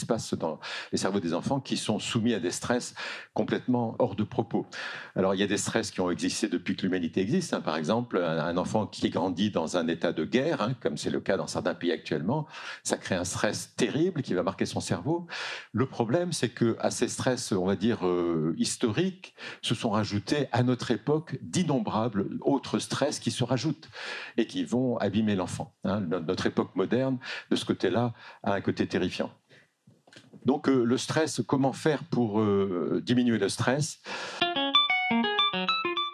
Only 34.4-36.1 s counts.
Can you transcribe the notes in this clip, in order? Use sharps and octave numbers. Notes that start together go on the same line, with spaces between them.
F4
C#4
D6
F#5
A#3
G#4
D6
F#3
E6
F4
D6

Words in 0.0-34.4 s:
se passe dans les cerveaux des enfants qui sont soumis à des stress complètement hors de propos. Alors il y a des stress qui ont existé depuis que l'humanité existe. Hein. Par exemple, un, enfant qui grandit dans un état de guerre, hein, comme c'est le cas dans certains pays actuellement, ça crée un stress terrible qui va marquer son cerveau. Le problème, c'est que à ces stress, on va dire euh, historiques, se sont rajoutés à notre époque d'innombrables autres stress qui se rajoutent et qui vont abîmer l'enfant. Notre époque moderne de ce côté-là, a un côté terrifiant. Donc euh, le stress, comment faire pour euh, diminuer le stress?